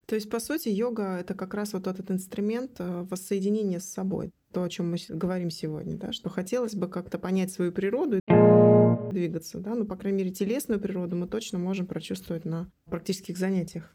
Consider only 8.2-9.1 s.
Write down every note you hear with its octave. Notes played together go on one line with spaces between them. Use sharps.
A#2 F3 G#3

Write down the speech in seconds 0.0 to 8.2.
То есть, по сути, йога— это как раз вот этот инструмент э, воссоединения с собой. То, о чем мы говорим сегодня, да, что хотелось бы как-то понять свою природу и